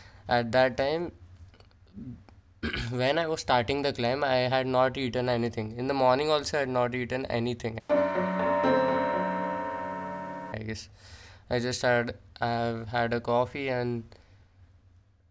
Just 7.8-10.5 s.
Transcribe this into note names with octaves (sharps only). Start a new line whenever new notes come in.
F#2 D4
F#3
F#2
D3 C4
F#2
F#3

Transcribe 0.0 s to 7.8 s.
At that time, when I was starting the climb, I had not eaten anything. In the morning also, I had not eaten anything.